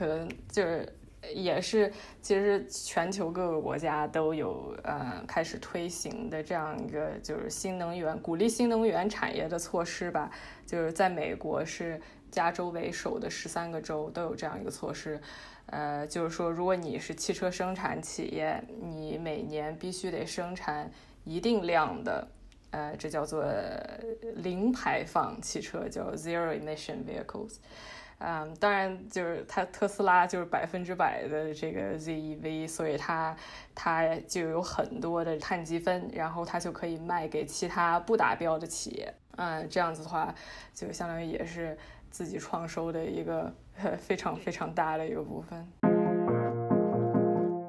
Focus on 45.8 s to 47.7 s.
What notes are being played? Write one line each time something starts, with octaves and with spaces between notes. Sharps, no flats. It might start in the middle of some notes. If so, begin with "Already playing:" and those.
F3 G#3
F3
A#2
A#2
F3 G#3
A#2
F3 G#3
F3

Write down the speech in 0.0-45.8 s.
可能就是。也是，其实全球各个国家都有呃开始推行的这样一个就是新能源鼓励新能源产业的措施吧。就是在美国是加州为首的十三个州都有这样一个措施，呃，就是说如果你是汽车生产企业，你每年必须得生产一定量的，呃，这叫做 零排放汽车，叫 zero emission vehicles。嗯，当然就是它特斯拉就是百分之百的这个 ZEV，所以它 它就有很多的碳积分，然后它就可以卖给其他不达标的企业。嗯，这样子的话，就相当于也是自己创收的一个非常非常大的一个部分。